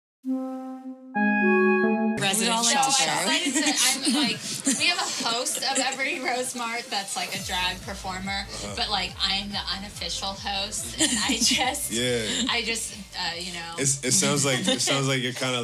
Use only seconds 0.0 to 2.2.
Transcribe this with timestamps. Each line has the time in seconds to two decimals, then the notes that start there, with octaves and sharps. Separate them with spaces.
0.25 C4
1.16 G#3 C4 G#5
1.41 F#4
1.83 A3